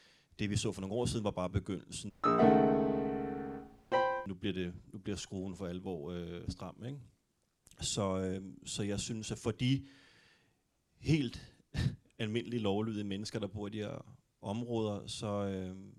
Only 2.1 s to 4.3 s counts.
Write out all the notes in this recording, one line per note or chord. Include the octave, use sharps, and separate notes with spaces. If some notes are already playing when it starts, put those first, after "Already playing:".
A#1 D#6 E6
C#2 D#3 A3 E5 F#5
C5 G5 B5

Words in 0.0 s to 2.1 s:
det vi så for nogle år siden var bare begyndelsen.